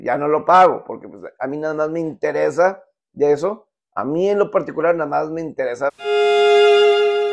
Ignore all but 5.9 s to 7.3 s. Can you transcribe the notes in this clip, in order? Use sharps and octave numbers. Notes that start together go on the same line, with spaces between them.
G#4 F5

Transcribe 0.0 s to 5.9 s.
ya no lo pago, porque pues, a mí nada más me interesa de eso, a mí en lo particular nada más me interesa